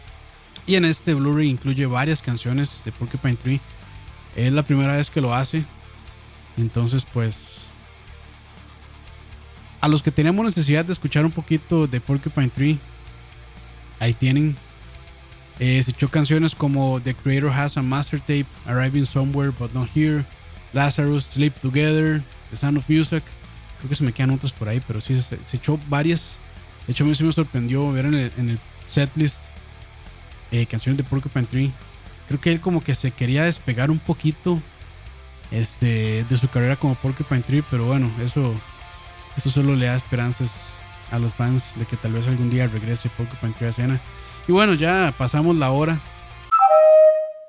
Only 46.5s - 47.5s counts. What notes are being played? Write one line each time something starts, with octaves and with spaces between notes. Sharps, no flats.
E6
G5
D#5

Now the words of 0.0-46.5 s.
Y en este Blu-ray incluye varias canciones de Porcupine Tree. Es la primera vez que lo hace. Entonces, pues. A los que tenemos necesidad de escuchar un poquito de Porcupine Tree, ahí tienen. Eh, se echó canciones como The Creator Has a Master Tape, Arriving Somewhere But Not Here, Lazarus, Sleep Together, The Sound of Music. Creo que se me quedan otras por ahí, pero sí, se, se echó varias. De hecho, a mí sí me sorprendió ver en el, en el setlist eh, canciones de Porcupine Tree. Creo que él como que se quería despegar un poquito este, de su carrera como Porcupine Tree, pero bueno, eso, eso solo le da esperanzas a los fans de que tal vez algún día regrese Porcupine Tree a escena. Y bueno, ya pasamos la hora